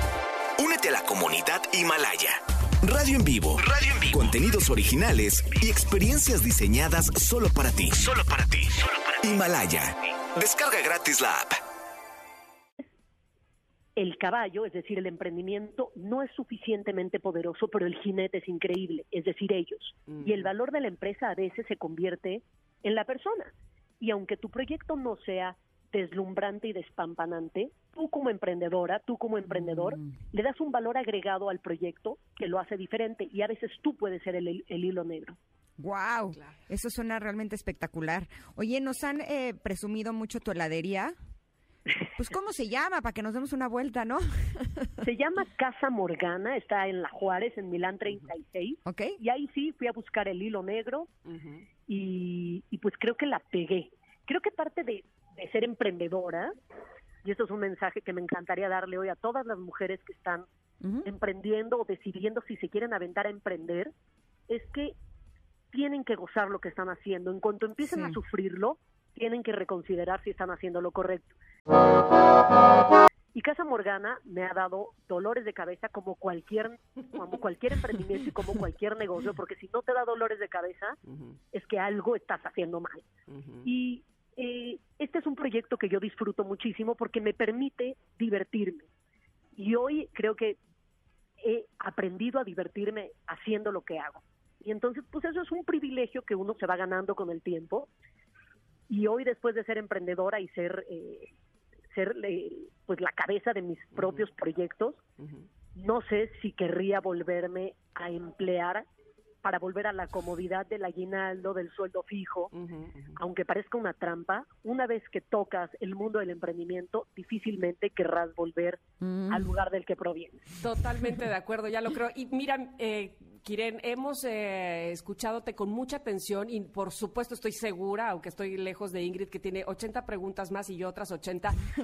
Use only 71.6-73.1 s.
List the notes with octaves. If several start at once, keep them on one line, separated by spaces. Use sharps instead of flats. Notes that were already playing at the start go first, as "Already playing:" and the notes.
F#2 D#3 F#3 B3
E2 B2 F#3 B3 E4
G#2 F#3 B3
G#3 D#4 F#4